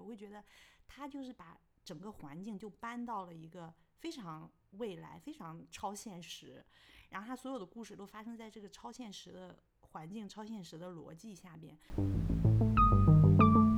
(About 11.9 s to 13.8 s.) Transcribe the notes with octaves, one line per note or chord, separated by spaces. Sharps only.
G2
A1
A1
A2
A3
G1 D#6
G2
D#3
G2
A3 D6
A3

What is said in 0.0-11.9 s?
我会觉得，它就是把整个环境就搬到了一个非常。未来非常超现实，然后他所有的故事都发生在这个超现实的环境、超现实的逻辑下边。